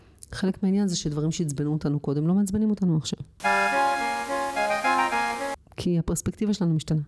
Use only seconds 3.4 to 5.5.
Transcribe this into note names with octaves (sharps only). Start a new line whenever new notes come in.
G3 F5 G#5
C#4 F4
A#3
C#4 F4
G#3 F5 G#5
D#5 G5
C4 F4 F5 G#5
G5 A#5
A#3 F5 G#5
C#4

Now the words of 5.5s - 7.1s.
כי הפרספקטיבה שלנו משתנה.